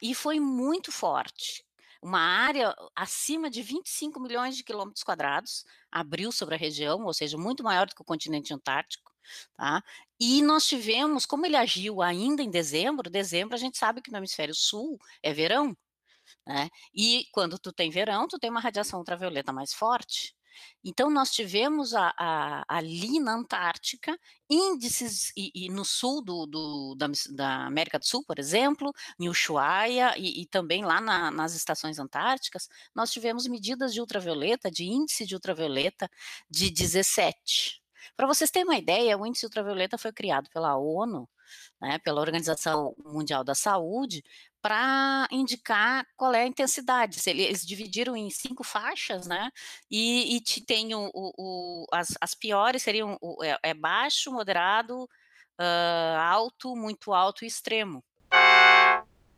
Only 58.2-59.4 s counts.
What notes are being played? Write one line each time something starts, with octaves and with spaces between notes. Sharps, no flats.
A3 F#4 G4 C5 F#5 G#5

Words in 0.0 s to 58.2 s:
E foi muito forte. Uma área acima de 25 milhões de quilômetros quadrados abriu sobre a região, ou seja, muito maior do que o continente antártico. Tá? E nós tivemos, como ele agiu ainda em dezembro, dezembro a gente sabe que no hemisfério sul é verão, né? E quando tu tem verão, tu tem uma radiação ultravioleta mais forte. Então, nós tivemos a, a, ali na Antártica índices, e, e no sul do, do da, da, América do Sul, por exemplo, em Ushuaia e, e também lá na, nas estações antárticas, nós tivemos medidas de ultravioleta, de índice de ultravioleta de 17. Para vocês terem uma ideia, o índice ultravioleta foi criado pela ONU, né, pela Organização Mundial da Saúde, para indicar qual é a intensidade. Eles dividiram em cinco faixas, né? E, e tem o, o, as, as, piores seriam o, é, é, baixo, moderado, uh, alto, muito alto e extremo,